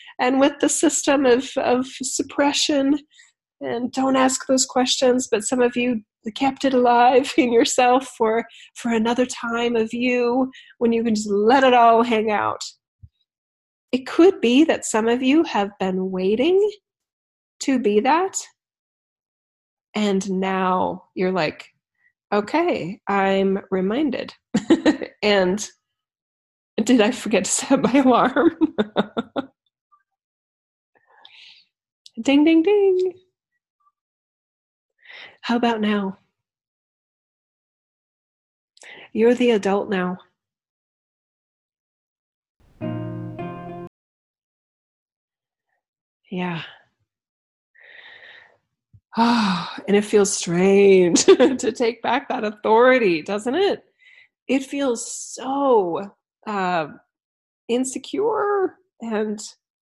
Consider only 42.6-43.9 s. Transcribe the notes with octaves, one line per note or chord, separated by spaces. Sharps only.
A#2 F3 D#4
C3 F3 F4
F4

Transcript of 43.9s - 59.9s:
Yeah. Oh, and it feels strange to take back that authority, doesn't it? It feels so uh, insecure and